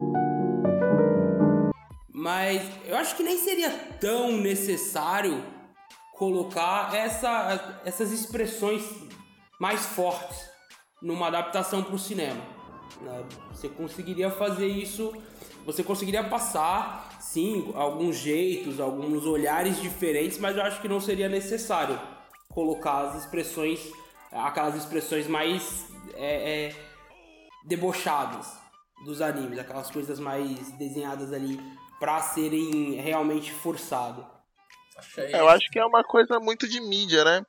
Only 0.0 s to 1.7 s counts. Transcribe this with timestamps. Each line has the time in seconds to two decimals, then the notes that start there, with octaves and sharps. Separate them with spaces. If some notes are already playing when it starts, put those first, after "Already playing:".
Already playing: D3 F#3 A#3 F4 G#5
0.14 D3 F#5
0.39 F#3 A#3 F4
0.64 F#2 D5
0.81 B4
0.90 D#3 G#3 D4
0.98 A#4
1.15 F#2
1.40 D#3 G#3 D4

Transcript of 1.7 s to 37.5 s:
Mas eu acho que nem seria tão necessário colocar essa, essas expressões mais fortes numa adaptação para o cinema. Né? Você conseguiria fazer isso, você conseguiria passar, sim, alguns jeitos, alguns olhares diferentes, mas eu acho que não seria necessário colocar as expressões, aquelas expressões mais é, é, debochadas dos animes, aquelas coisas mais desenhadas ali para serem realmente forçado. É, eu acho que é uma coisa muito de mídia, né?